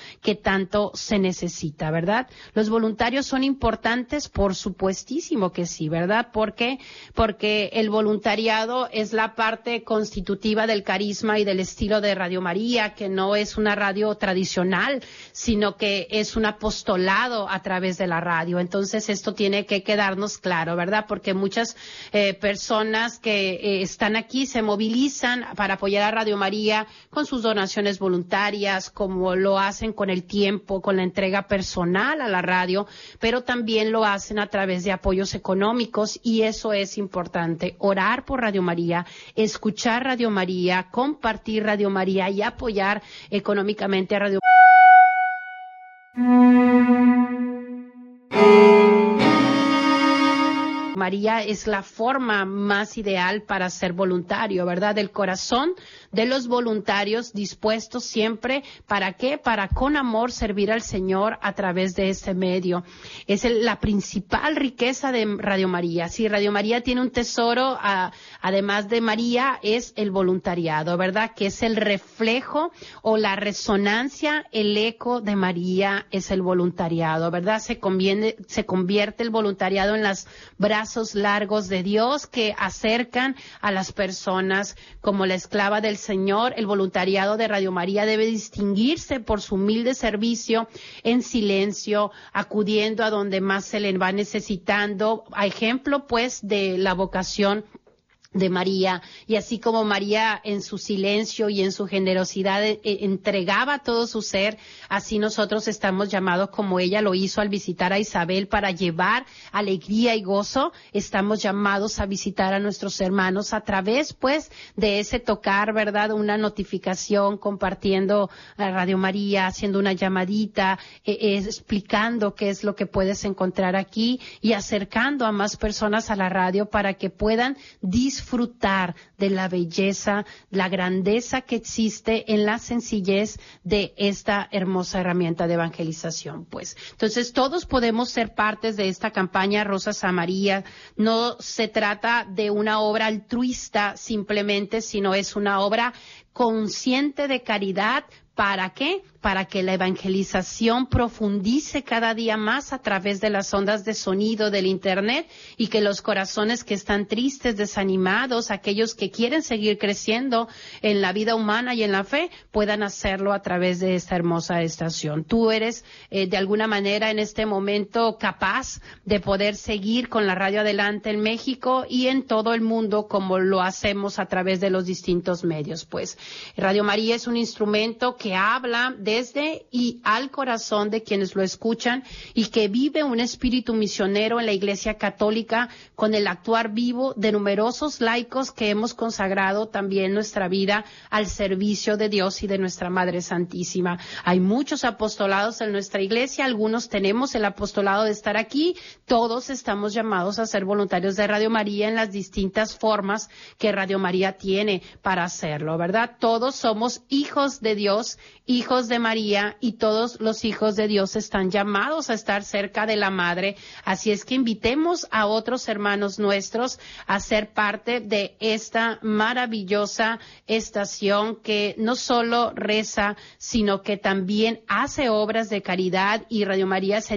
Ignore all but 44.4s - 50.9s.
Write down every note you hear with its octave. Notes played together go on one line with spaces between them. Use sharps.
F#5
B3
G3 A3 G#4
C#4 D#4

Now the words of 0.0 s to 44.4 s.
que tanto se necesita, ¿verdad? Los voluntarios son importantes, por supuestísimo que sí, ¿verdad? ¿Por qué? Porque el voluntariado es la parte constitutiva del carisma y del estilo de Radio María, que no es una radio tradicional, sino que es un apostolado a través de la radio. Entonces esto tiene que quedarnos claro, ¿verdad? Porque muchas eh, personas que eh, están aquí se movilizan para apoyar a Radio María con sus donaciones voluntarias, como lo hacen con el tiempo, con la entrega personal a la radio, pero también lo hacen a través de apoyos económicos y eso es importante. Orar por Radio María, escuchar Radio María, compartir Radio María y apoyar económicamente a Radio